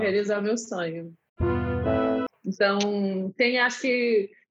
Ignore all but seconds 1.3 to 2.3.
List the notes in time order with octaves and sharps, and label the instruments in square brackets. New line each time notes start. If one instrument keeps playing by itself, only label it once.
[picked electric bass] E2 G2 B2 [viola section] B3 F4
[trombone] A2 [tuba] C4 [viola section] B4 E5